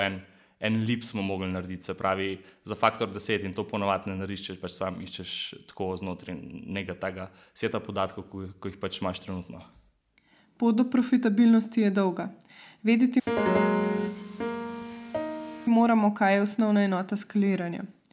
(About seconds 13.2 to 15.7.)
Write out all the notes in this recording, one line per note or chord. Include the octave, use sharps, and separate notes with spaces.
A#3
G#3
F#3
G#3
A#3
D#4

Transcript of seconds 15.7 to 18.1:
moramo, kaj je osnovna enota skaliranja.